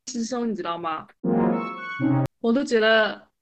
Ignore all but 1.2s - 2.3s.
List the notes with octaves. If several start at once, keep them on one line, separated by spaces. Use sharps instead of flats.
E3 F#3 G#3 A#3 C4 F4
C#6 E6
C#6 F#6
C3 C4 C#4 D#4